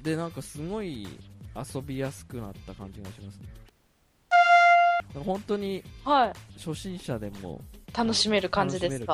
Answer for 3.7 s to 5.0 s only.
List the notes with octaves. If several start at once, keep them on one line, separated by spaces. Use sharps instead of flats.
F5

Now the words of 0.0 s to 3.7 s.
でなんかすごい遊びやすくなった感じがしますね。